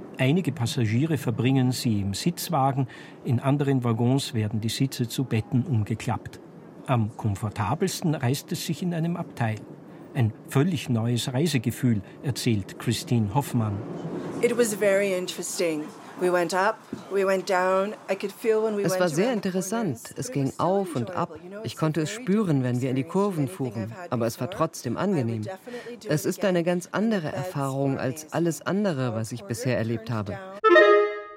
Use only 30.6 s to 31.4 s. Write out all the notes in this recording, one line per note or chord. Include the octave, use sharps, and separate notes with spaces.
A4
F4
D#5
G#4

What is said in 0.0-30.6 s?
Einige Passagiere verbringen sie im Sitzwagen, in anderen Waggons werden die Sitze zu Betten umgeklappt. Am komfortabelsten reist es sich in einem Abteil. Ein völlig neues Reisegefühl, erzählt Christine Hoffmann. It was very interesting. Es war sehr interessant. Es ging auf und ab. Ich konnte es spüren, wenn wir in die Kurven fuhren. Aber es war trotzdem angenehm. Es ist eine ganz andere Erfahrung als alles andere, was ich bisher erlebt habe.